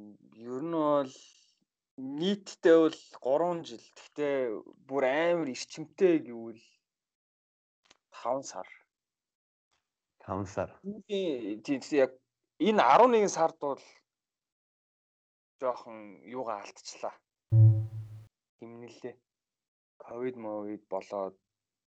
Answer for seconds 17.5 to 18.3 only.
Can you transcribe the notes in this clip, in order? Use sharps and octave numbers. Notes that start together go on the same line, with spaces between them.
A2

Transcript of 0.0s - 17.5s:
ер нь бол нийтдээ бол 3 жил. Гэхдээ бүр амар эрчимтэй гэвэл 5 сар. 5 сар. Тийм яг энэ 11 сард бол жоохон юугаа алдчихлаа.